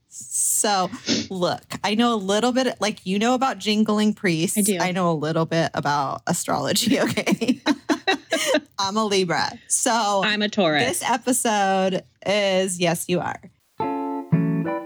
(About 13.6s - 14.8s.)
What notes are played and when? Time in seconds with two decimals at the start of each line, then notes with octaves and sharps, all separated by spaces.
13.80 C#4 F4 A4
14.32 E3 F#3 A3 C#4
14.64 E4 B4 D5 G5 B5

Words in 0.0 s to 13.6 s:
So, look, I know a little bit, like you know about jingling priests. I do. I know a little bit about astrology. Okay. I'm a Libra. So, I'm a Taurus. this episode is, yes, you are.